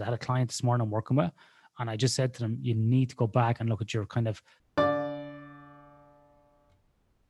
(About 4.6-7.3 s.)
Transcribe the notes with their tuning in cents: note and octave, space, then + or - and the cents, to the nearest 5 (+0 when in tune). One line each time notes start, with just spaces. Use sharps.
D3 -40 D5 +0 D6 +0